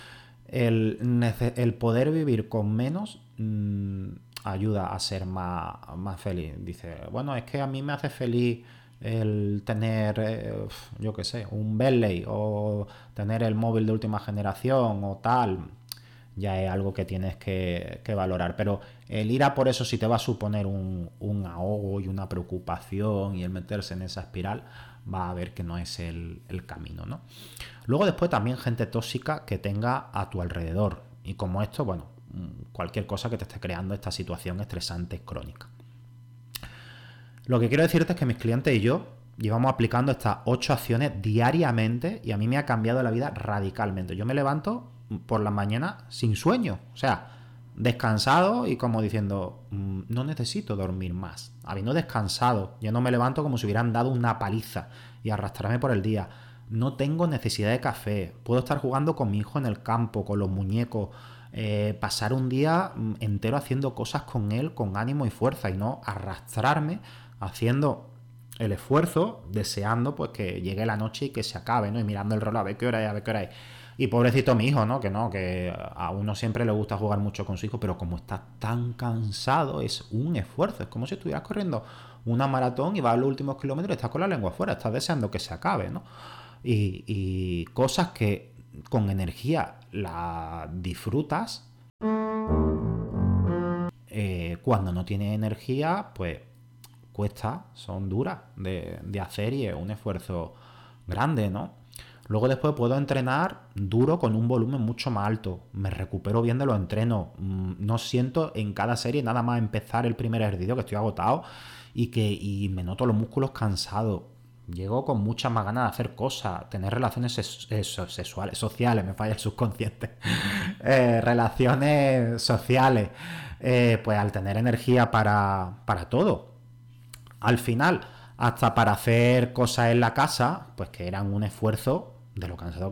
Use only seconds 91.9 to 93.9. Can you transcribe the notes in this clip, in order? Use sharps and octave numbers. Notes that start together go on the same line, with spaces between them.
A3
D#2
A1
F#1
F3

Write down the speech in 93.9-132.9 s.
eh, cuando no tienes energía, pues cuesta, son duras de, hacer y es un esfuerzo grande, ¿no? Luego después puedo entrenar duro con un volumen mucho más alto. Me recupero bien de los entrenos. Mm, no siento en cada serie nada más empezar el primer ejercicio que estoy agotado y que y me noto los músculos cansados. Llego con muchas más ganas de hacer cosas, tener relaciones sexuales, sociales, me falla el subconsciente. Eh, relaciones sociales. Eh, pues al tener energía para, para todo al final, hasta para hacer cosas en la casa, pues que eran un esfuerzo de lo cansado